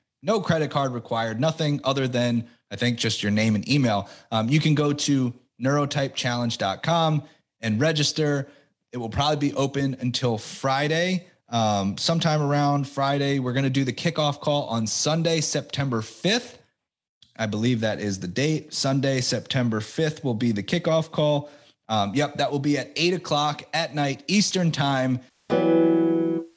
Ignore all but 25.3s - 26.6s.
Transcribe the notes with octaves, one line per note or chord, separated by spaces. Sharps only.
E3 F#3 G3 B3